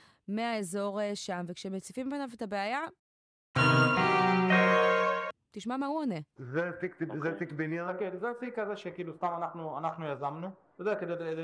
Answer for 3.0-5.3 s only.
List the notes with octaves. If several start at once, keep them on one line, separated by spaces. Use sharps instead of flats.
C3 D#3 B3 F6
F#3 G4
A#4 C5 C#5 D#5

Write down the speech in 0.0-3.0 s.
מהאזור אה, שם, וכשמציפים בפניו את הבעיה,